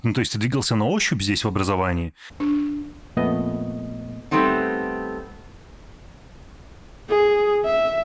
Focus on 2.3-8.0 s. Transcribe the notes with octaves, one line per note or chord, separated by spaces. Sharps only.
D4
F2 A#2 A3 B3 D#5
G3 A3 B3 C4 D#4
G#4
E5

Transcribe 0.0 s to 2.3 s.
Ну, то есть ты двигался на ощупь здесь в образовании?